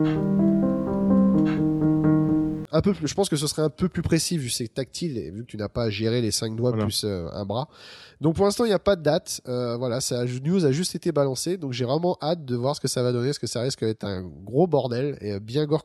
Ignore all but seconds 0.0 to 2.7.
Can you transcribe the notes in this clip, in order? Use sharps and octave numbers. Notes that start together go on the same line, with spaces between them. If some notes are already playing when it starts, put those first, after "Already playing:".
Already playing: D#3
G3
E4
C4
G3
C4
D#3
D#3
D#3
D#3
D#3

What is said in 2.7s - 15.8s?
Un peu plus, je pense que ce serait un peu plus précis vu que c'est tactile et vu que tu n'as pas à gérer les cinq doigts plus euh, un bras. Donc pour l'instant il n'y a pas de date. Euh, voilà, ça news a juste été balancé, donc j'ai vraiment hâte de voir ce que ça va donner, parce que ça risque d'être un gros bordel et bien gore